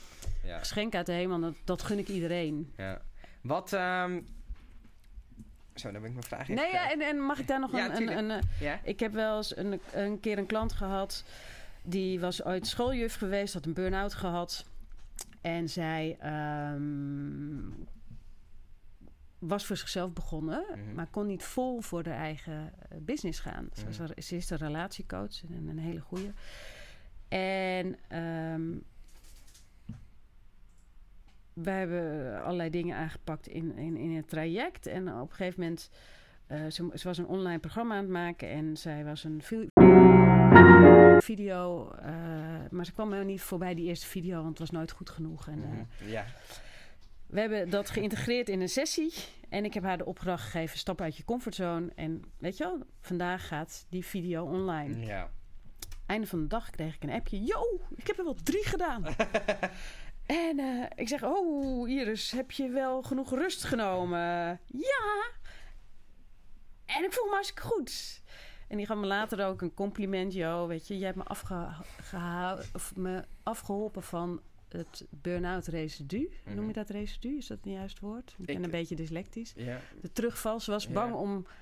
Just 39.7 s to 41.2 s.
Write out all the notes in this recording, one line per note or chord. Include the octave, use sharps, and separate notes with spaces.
C2 C3 F#3
F#2 F3 A#3 A#5 F6 A#6
D4 F4 F#4 G#4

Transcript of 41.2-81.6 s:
video. eh, maar ze kwam er niet voorbij die eerste video, want het was nooit goed genoeg. En, Mhm. Ja. We hebben dat geïntegreerd in een sessie. En ik heb haar de opdracht gegeven: stap uit je comfortzone. En weet je wel, vandaag gaat die video online. Ja. Einde van de dag kreeg ik een appje. Yo, ik heb er wel drie gedaan. en eh, ik zeg, oh Iris, heb je wel genoeg rust genomen? Ja. En ik voel me hartstikke goed. En die gaf me later ook een compliment. Yo, weet je, jij hebt me, afgeha- me afgeholpen van het burn-out residu. Mhm. Noem je dat residu? Is dat een juist woord? Ik ben een beetje dyslectisch. Ja. De terugval. Ze was Ja. bang om...